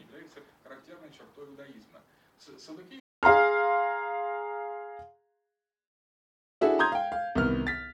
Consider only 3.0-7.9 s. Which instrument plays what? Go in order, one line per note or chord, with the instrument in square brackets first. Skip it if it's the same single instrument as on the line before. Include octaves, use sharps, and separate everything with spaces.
[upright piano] G#4 F5 A#5 C6 F6
[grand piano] D4 E4 F#4 G#4 A4 E5
A#5 C6 D#6 G6 G#6
F5 G5
F5
C2 D#3 B3 F6
A6 B6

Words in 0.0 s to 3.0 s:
является характерной чертой иудаизма. Садукеи